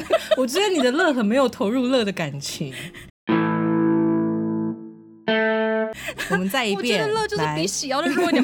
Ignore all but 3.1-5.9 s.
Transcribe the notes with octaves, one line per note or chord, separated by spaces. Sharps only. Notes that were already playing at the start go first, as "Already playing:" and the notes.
A2 E3
A3